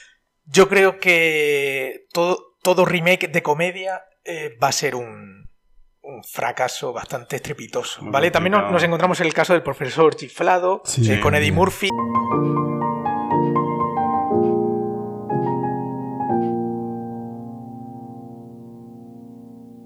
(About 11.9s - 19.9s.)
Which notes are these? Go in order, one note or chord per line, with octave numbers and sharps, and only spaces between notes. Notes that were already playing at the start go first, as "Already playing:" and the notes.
Already playing: A#2 A#3 A#5
C6
C6
D3 F3 A#3 D6
C6
A#5
G#5
D3 F3 A#3 A#5
C6
C6
G5
G5
A#2 F3 G#3
C3 F3 G#3 G#5
A#5
G#5
G#5
A#2 F3 A#3 G5